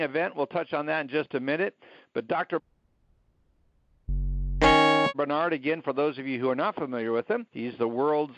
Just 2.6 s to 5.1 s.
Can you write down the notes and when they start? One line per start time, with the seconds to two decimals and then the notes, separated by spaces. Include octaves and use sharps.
4.08 F#1
4.62 D#3 C#4 C#5